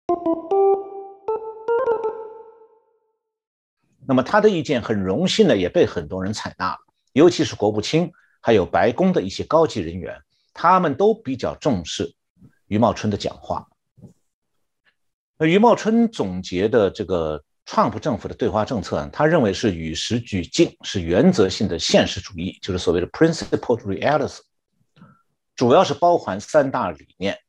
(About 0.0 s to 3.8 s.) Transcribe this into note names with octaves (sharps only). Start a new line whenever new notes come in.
F4
E4
G4
A4
A#4
C5
A#4
A4
A4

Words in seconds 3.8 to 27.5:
那么他的意见很荣幸的也被很多人采纳，尤其是国务卿，还有白宫的一些高级人员，他们都比较重视余茂春的讲话。那余茂春总结的这个川普政府的对华政策，他认为是与时俱进，是原则性的现实主义，就是所谓的 principled realism，主要是包含三大理念。